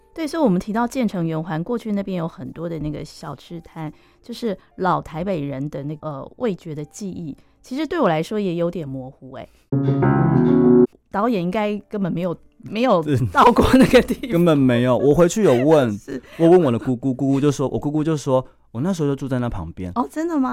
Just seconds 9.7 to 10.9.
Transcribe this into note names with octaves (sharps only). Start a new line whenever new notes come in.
C#3
C#3
C#2
E3
B2
C#4
B2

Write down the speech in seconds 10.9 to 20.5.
导演应该根本没有 没有到过那个地方，根本没有。我回去有问，我问我的姑姑，姑姑就说，我姑姑就说我那时候就住在那旁边。哦，真的吗？